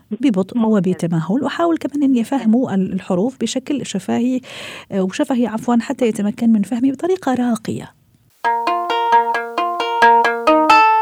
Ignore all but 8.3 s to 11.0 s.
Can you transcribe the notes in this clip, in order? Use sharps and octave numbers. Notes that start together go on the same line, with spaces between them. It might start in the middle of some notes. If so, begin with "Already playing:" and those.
A#3
F4
A#4
A#3
A#3
F4
A#4
A#3
A#3
D#4
A4